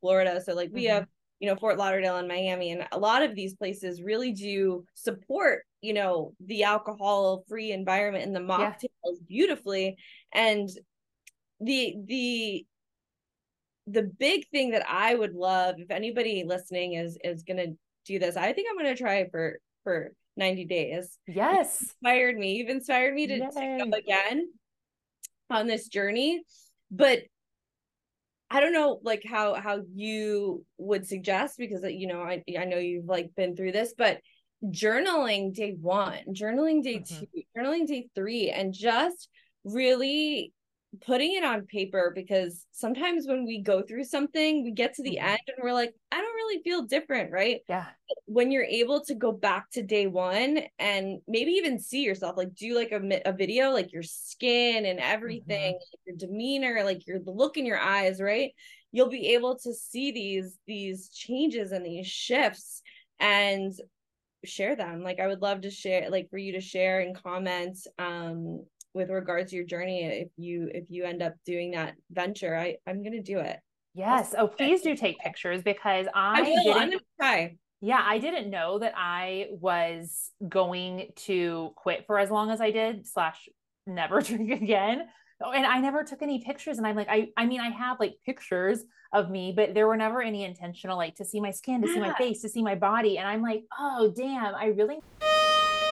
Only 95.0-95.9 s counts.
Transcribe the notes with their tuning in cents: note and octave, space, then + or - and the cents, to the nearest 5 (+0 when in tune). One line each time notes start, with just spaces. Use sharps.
D#5 -5